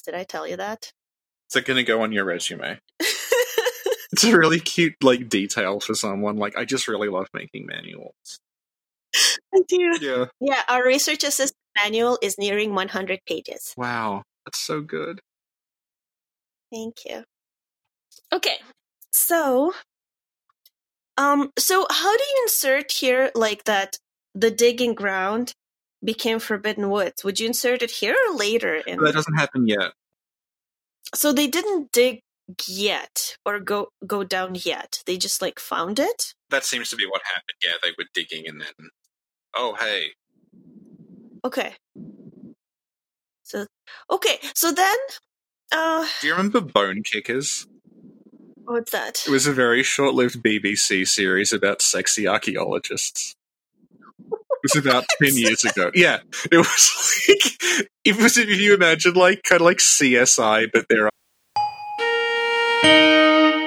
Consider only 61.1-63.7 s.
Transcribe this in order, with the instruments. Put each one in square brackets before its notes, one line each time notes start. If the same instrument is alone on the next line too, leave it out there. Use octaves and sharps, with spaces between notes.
[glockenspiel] G#5
[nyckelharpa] A#4
[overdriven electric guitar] D#4 [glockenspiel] C#7 F#7 G7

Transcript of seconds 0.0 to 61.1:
Did I tell you that? is it gonna go on your resume? It's a really cute like detail for someone. Like I just really love making manuals. I do. Yeah. Yeah, our research assistant manual is nearing 100 pages. Wow. That's so good. Thank you. Okay. So, um, so how do you insert here like that the digging ground became forbidden woods? Would you insert it here or later in that doesn't happen yet. So they didn't dig yet or go go down yet. They just like found it. That seems to be what happened. Yeah, they were digging and then, oh hey, Okay. So okay, so then uh do you remember Bonekickers? what's that? It was a very short-lived BBC series about sexy archaeologists. Was about ten years ago. Yeah, it was like it was if you imagine like kind of like CSI, but they're